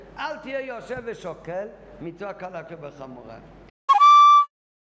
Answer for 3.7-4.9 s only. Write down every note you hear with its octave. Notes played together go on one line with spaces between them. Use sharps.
C#6
G#5
D6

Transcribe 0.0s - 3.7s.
אל תהיה יושב ושוקל מצווה קלה כבחמורה.